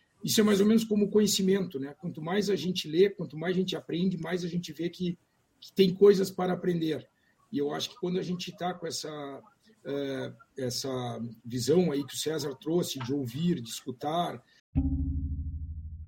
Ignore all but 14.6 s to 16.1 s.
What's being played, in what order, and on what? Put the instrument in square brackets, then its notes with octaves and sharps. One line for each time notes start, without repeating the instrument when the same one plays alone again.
[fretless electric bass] E1 C#2 C4 C#4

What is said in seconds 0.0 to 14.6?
isso é mais ou menos como conhecimento, né? Quanto mais a gente lê, quanto mais a gente aprende, mais a gente vê que, que tem coisas para aprender. E eu acho que quando a gente está com essa é, essa visão aí que o César trouxe de ouvir, de escutar,